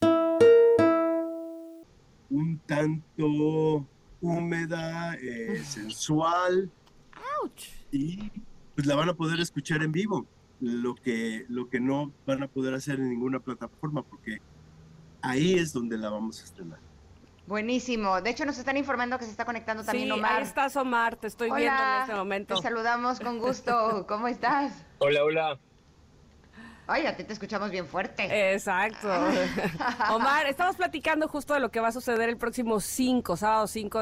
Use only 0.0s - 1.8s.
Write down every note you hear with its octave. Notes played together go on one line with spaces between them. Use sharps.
E4
A#4
E4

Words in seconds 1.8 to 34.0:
un tanto húmeda, eh, sensual. Y pues la van a poder escuchar en vivo, lo que, lo que no van a poder hacer en ninguna plataforma, porque ahí es donde la vamos a estrenar. Buenísimo. De hecho, nos están informando que se está conectando también Omar. Ahí estás, Omar. Te estoy viendo en este momento. Te saludamos con gusto. ¿Cómo estás? Hola, hola. Ay, a ti te escuchamos bien fuerte. Exacto. Omar, estamos platicando justo de lo que va a suceder el próximo 5, sábado 5